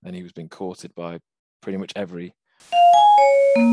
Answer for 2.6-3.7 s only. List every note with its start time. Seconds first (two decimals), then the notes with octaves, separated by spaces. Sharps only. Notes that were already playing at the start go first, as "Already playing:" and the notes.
2.72 F5
2.93 G#5
3.18 C#5
3.56 A#3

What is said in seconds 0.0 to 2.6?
And he was being courted by pretty much every